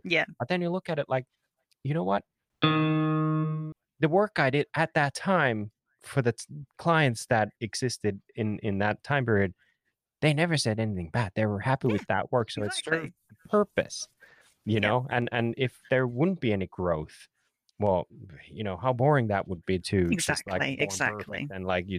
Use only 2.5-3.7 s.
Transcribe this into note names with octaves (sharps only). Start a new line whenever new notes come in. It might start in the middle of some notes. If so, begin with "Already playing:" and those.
D#3